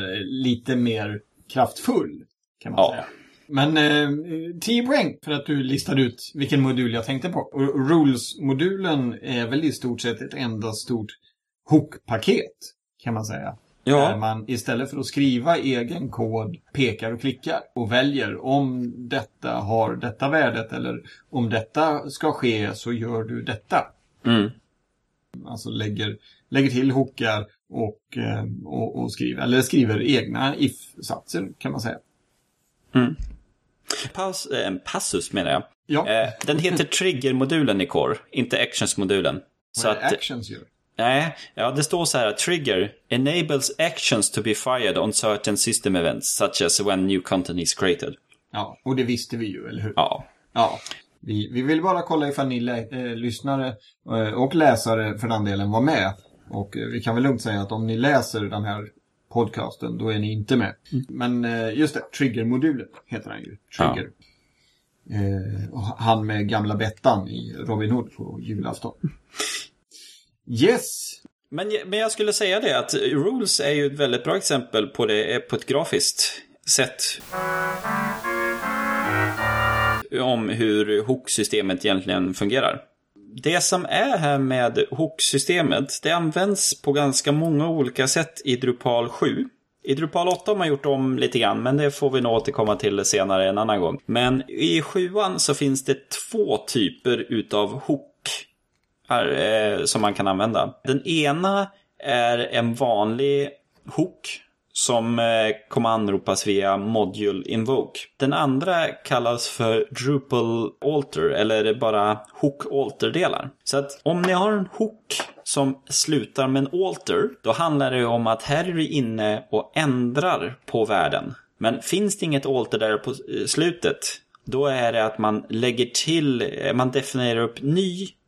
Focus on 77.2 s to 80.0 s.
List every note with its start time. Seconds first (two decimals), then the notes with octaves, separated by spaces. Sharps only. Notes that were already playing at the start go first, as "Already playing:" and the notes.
77.32 E3 F#3 F#4
77.83 D3 G3 A3
78.23 A#3 F4 C#5
78.61 F#3 A3 C#4 C5
79.04 G#2 D#4 F#4 A#4 E5 G5
79.37 D2 A2 D5 A#5 F6